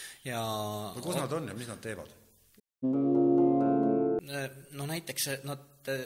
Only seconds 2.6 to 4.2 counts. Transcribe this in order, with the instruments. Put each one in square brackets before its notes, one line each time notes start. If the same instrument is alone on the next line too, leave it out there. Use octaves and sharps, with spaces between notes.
[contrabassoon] C3
[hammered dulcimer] A#2 [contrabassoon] C#3
[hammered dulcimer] A#2
F3
A2
A2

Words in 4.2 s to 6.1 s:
no näiteks nad,